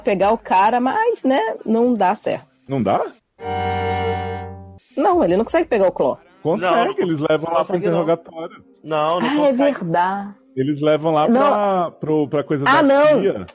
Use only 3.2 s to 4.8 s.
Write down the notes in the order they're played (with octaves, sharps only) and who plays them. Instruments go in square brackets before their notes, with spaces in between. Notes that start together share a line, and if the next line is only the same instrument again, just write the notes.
[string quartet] F#2 G3 [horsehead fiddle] A#4 F#5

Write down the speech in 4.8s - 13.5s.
Não, ele não consegue pegar o Cló. Consegue, Não, eles levam lá pro consegue não. interrogatório. Não, não Ah, é verdade. Eles levam lá Não. pra, pro, pra coisa Ah, da não.